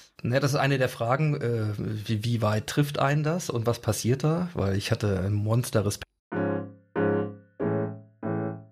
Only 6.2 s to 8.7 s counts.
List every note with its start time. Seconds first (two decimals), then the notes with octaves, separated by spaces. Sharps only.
6.32 G#2 F3 G#3 C#4
6.96 G#2 F3 G#3 C#4
7.60 A2 E3 G#3 C#4
8.23 A2 E3 G#3 C#4